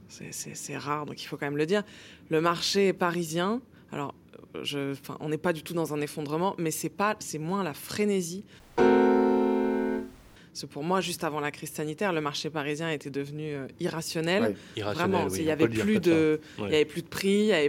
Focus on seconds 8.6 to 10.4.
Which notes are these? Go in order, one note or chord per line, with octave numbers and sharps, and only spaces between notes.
A3 C4 F#4 A#4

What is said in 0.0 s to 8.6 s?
c'est rare, donc il faut quand même le dire. Le marché parisien, alors on n'est pas du tout dans un effondrement, mais c'est pas, c'est moins la frénésie.